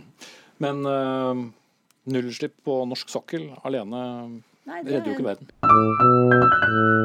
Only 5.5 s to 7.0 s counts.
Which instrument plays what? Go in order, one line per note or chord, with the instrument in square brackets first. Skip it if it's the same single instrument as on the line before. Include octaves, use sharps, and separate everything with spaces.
[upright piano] E6
[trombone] A2 [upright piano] D6
[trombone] B2 [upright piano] E6
[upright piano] G6
E6
F#6
[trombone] A2 [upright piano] F#6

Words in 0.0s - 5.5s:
Mm. Men øh, nullutslipp på norsk sokkel alene Nei, det, redder jo ikke verden.